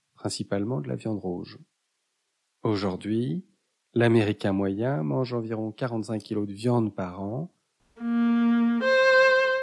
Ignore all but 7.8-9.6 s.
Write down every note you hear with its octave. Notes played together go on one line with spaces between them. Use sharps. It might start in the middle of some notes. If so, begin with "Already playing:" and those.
A#3
C5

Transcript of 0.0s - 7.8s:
principalement de la viande rouge. Aujourd'hui, l'Américain moyen mange environ 45 kg de viande par an,